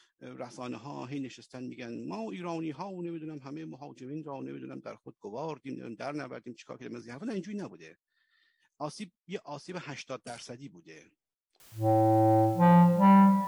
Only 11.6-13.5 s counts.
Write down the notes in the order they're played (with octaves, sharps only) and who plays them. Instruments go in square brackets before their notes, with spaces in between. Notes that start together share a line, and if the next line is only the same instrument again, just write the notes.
[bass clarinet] A2
F3
G3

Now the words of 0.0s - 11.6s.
رسانه ها هی نشستن میگن ما ایرانی ها و نمی‌دونم همه مهاجمین را نمی‌دونم در خود گواردیم در نوردیم چیکار کردیم. از این اینجوری نبوده. آسیب یه آسیب 80 درصدی بوده.